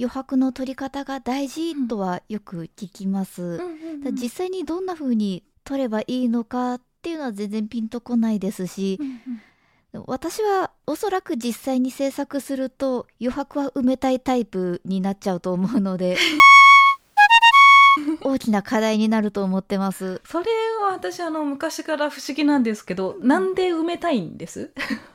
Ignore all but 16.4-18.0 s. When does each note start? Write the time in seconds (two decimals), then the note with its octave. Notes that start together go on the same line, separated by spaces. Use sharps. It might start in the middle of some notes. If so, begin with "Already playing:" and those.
Already playing: C#6
17.17 G#5
17.29 A#5
17.42 A#5
17.52 C#6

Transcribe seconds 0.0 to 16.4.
余白の取り方が大事とはよく聞きます。実際にどんな風に取ればいいのかっていうのは全然ピンとこないですし、私はおそらく実際に制作すると余白は埋めたいタイプになっちゃうと思うので、